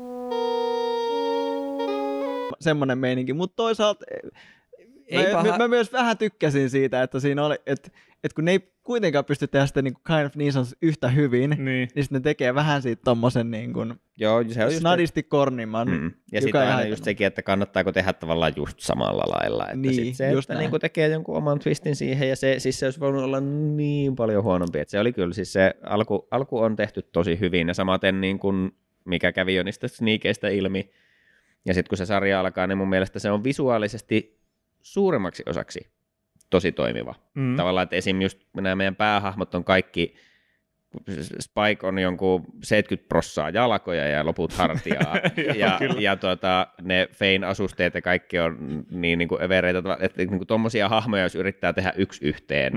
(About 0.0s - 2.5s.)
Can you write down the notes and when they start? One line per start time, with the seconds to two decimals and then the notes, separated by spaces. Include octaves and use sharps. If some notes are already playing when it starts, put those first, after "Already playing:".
Already playing: B3
0.31 A#4
1.09 C#4
1.79 A#4
1.87 G#4
2.22 C#5
2.26 B4